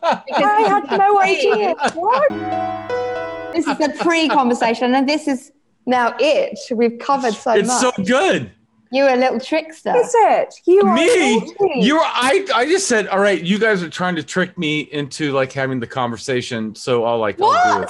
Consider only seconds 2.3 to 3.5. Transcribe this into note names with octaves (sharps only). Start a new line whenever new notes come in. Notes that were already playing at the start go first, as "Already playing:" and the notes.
Already playing: G#2 G#3 E4 F#5
E5
B4
E5